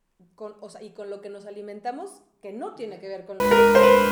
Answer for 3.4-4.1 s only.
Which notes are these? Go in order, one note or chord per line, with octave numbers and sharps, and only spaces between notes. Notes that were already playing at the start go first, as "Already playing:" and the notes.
Already playing: C#2 B4
A#4
C5
B4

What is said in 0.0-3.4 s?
con, o sea, y con lo que nos alimentamos que no tiene que ver con